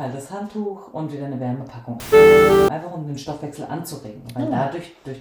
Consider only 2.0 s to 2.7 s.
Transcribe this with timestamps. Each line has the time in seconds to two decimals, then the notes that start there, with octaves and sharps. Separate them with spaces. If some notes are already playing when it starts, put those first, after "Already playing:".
2.13 E2 D3 G3 A4
2.49 G4